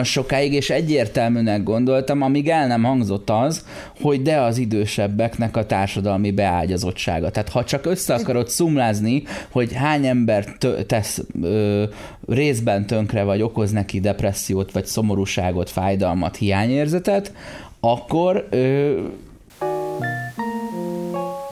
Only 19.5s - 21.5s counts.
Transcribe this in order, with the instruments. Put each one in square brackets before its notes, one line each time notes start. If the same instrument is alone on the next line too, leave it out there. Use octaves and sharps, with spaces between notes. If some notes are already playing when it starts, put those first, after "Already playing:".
[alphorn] D#3 [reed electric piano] F#4 D5 G#5
[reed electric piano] B2 F5 A6
[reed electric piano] A3 A#5 [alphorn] A#3
[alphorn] F3
[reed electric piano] C#5 G#5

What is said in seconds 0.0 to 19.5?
sokáig, és egyértelműnek gondoltam, amíg el nem hangzott az, hogy de az idősebbeknek a társadalmi beágyazottsága. Tehát ha csak össze akarod szumlázni, hogy hány ember tö- tesz ö, részben tönkre, vagy okoz neki depressziót, vagy szomorúságot, fájdalmat, hiányérzetet, akkor ö,